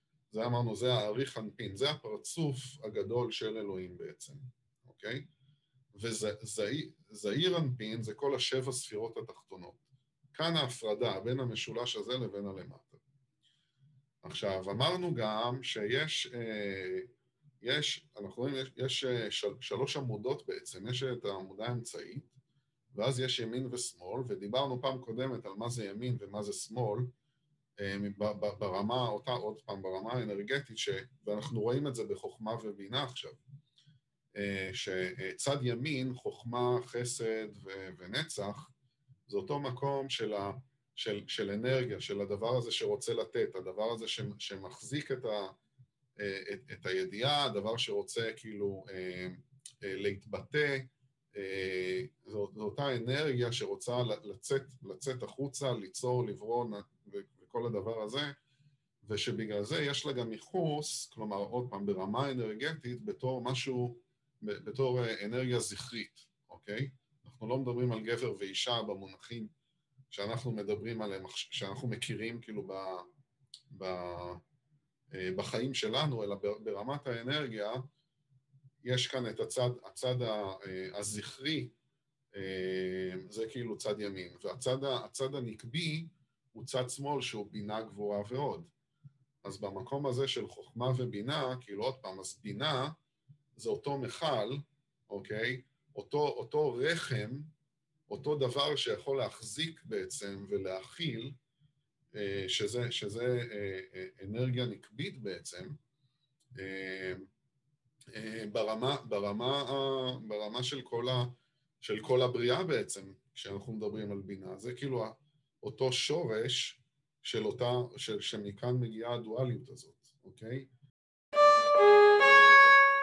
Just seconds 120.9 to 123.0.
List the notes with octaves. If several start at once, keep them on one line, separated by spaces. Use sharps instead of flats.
D5
G#4
C#5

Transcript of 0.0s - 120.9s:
זה אמרנו, זה האריך אנפין, זה הפרצוף הגדול של אלוהים בעצם, אוקיי? וזעיר אנפין זה כל השבע ספירות התחתונות. כאן ההפרדה בין המשולש הזה לבין הלמטה. עכשיו, אמרנו גם שיש אה, יש, אנחנו רואים, יש, יש אה, של, שלוש עמודות בעצם, יש את העמודה האמצעית, ואז יש ימין ושמאל, ודיברנו פעם קודמת על מה זה ימין ומה זה שמאל, אה, ברמה, אותה עוד פעם, ברמה האנרגטית, ש, ואנחנו רואים את זה בחוכמה ובינה עכשיו, אה, שצד ימין, חוכמה, חסד ו, ונצח, זה אותו מקום של, ה, של, של אנרגיה, של הדבר הזה שרוצה לתת, הדבר הזה שמחזיק את ה... אה, את, את הידיעה, דבר שרוצה כאילו אה, אה, להתבטא, זו, זו אותה אנרגיה שרוצה לצאת, לצאת החוצה, ליצור, לברוא וכל הדבר הזה, ושבגלל זה יש לה גם ייחוס, כלומר עוד פעם ברמה אנרגטית, בתור משהו, בתור אנרגיה זכרית, אוקיי? אנחנו לא מדברים על גבר ואישה במונחים שאנחנו מדברים עליהם, שאנחנו מכירים כאילו ב... ב בחיים שלנו, אלא ברמת האנרגיה, יש כאן את הצד, הצד אה, הזכרי, אה, זה כאילו צד ימין, והצד הצד הנקבי הוא צד שמאל שהוא בינה גבוהה ועוד. אז במקום הזה של חוכמה ובינה, כאילו עוד פעם, אז בינה זה אותו מכל, אוקיי? אותו, אותו רחם, אותו דבר שיכול להחזיק בעצם ולהכיל אה, שזה, שזה אה, אה, אנרגיה נקבית בעצם, ברמה, ברמה, ברמה של, כל ה, של כל הבריאה בעצם, כשאנחנו מדברים על בינה. זה כאילו אותו שורש של אותה, של, שמכאן מגיעה הדואליות הזאת, אוקיי?